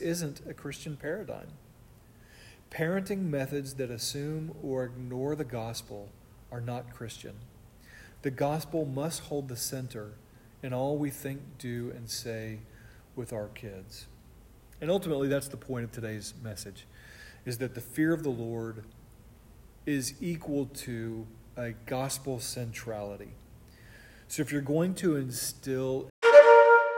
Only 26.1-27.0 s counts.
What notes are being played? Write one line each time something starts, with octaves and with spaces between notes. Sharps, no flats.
A#4
D5
A#4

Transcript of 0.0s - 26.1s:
isn't a Christian paradigm. Parenting methods that assume or ignore the gospel are not Christian. The gospel must hold the center in all we think, do, and say with our kids. And ultimately, that's the point of today's message, is that the fear of the Lord is equal to a gospel centrality. So if you're going to instill